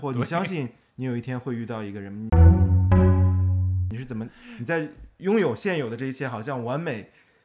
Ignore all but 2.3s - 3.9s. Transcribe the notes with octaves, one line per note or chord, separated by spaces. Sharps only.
E2
F#2
F#2